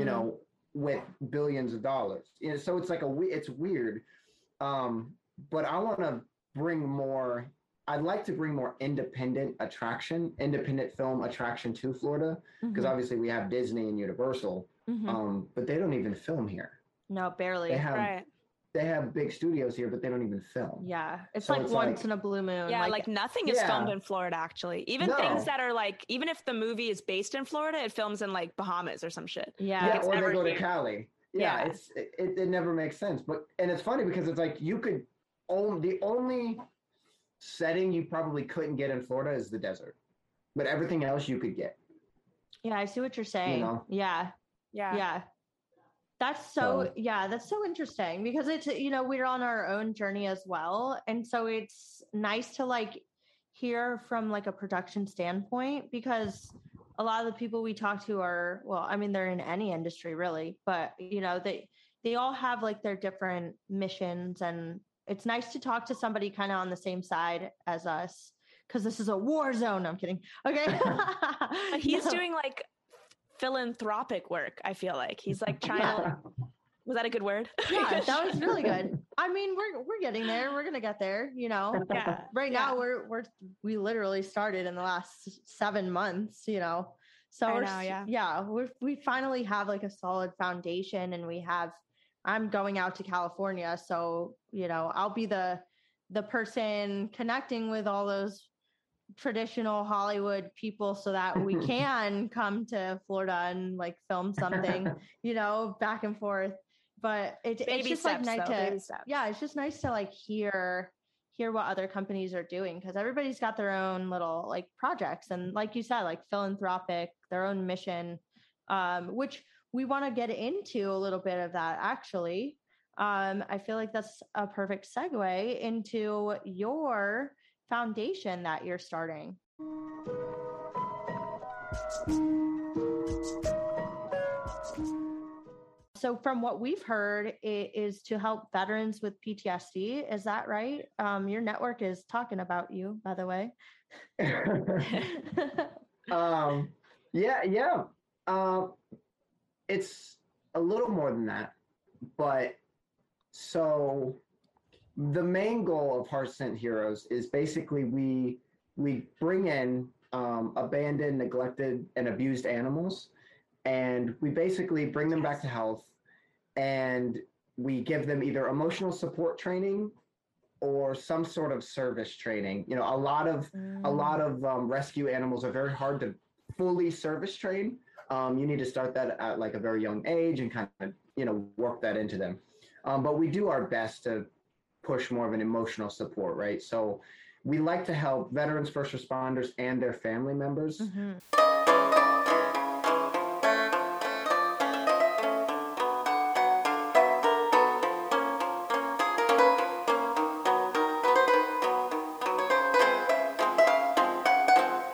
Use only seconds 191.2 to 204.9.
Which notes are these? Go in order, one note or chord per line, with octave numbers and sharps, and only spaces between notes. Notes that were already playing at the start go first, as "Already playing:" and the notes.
D5
C#3 D#5
E3 G#3 C#4 D5
D#5
C#3 D5
E3 G#3 C#4
C#3
E3 G#3 C#4
F3
A3 C#4
F3
A3 C#4
D#5
F3 D5
A3 C#4 F5
E5
F3 D#5
E5
A3 C#4
D3
F#3 B3
D3 F#5
F#3 B3 F#5
D3 F5
F#3 B3 E5
D3 A#4
F#3 B3 A4
F3
A#3 C#4
F3
A#3 C#4
F3 G#4
A#4
A#3 C#4
B4
F3
A#3 C#4
D#3
F#3 B3
D#3 A#4
F#3 B3 B4
C5
B4
D#3
F#3 B3
D#3
F#3 B3
C#5
C#3 C5
B4
F3 G#3 C4 C5
C#3 E5
F3 G#3 C4
E5
C#3 F5
F3 G#3 C4
C#3 F#5
F#5
F3 G#3 C4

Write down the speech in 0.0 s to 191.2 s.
know, with billions of dollars. You know, so it's like a it's weird. Um, but I want to bring more. I'd like to bring more independent attraction, independent film attraction to Florida because Mhm. obviously we have Disney and Universal, Mhm. um, but they don't even film here. no, barely. They have right. they have big studios here, but they don't even film. Yeah. It's So like it's once like- in a blue moon. Yeah, like, nothing is Yeah. filmed in Florida actually. Even No. things that are like even if the movie is based in Florida, it films in like Bahamas or some shit. yeah. Yeah, it's or never they go here. to Cali. Yeah, Yeah. it's it, it, it never makes sense. But and it's funny because it's like you could only the only setting you probably couldn't get in Florida is the desert, but everything else you could get. Yeah, I see what you're saying. know? Yeah. Yeah. Yeah. That's so, So- yeah, that's so interesting because it's, you know, we're on our own journey as well. And so it's nice to like hear from like a production standpoint because a lot of the people we talk to are, well, I mean, they're in any industry really, but you know, they, they all have like their different missions and it's nice to talk to somebody kind of on the same side as us because this is a war zone. I'm kidding. Okay. He's No. doing like philanthropic work, I feel like. He's like trying to was that a good word? yeah, that was really good. I mean, we're we're getting there. We're gonna get there. You know, Yeah. right Yeah. now we're we're we literally started in the last seven months. You know, so know, yeah. yeah, we we finally have like a solid foundation, and we have. I'm going out to California, so you know, I'll be the the person connecting with all those traditional Hollywood people so that we can come to Florida and like film something, you know, back and forth. But it, it's just steps, like nice though, to yeah, it's just nice to like hear hear what other companies are doing because everybody's got their own little like projects and like you said, like philanthropic, their own mission, um, which we want to get into a little bit of that actually. Um, I feel like that's a perfect segue into your foundation that you're starting. So, from what we've heard, it is to help veterans with PTSD. Is that right? Um, your network is talking about you, by the way. um, yeah, yeah. Uh, it's a little more than that, but so the main goal of Heart Sent Heroes is basically we we bring in um, abandoned, neglected, and abused animals, and we basically bring them back to health, and we give them either emotional support training or some sort of service training. You know, a lot of a lot of um, rescue animals are very hard to fully service train. Um, you need to start that at like a very young age and kind of you know work that into them. Um, but we do our best to push more of an emotional support, right? So we like to help veterans, first responders, and their family members, Mhm.